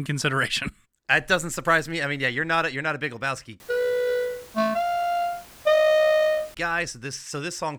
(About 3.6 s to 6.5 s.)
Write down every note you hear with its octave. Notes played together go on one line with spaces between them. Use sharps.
B4
A3
F5
D#5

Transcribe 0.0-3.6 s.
consideration. That doesn't surprise me. I mean, yeah, you're not a, you're not a big Lebowski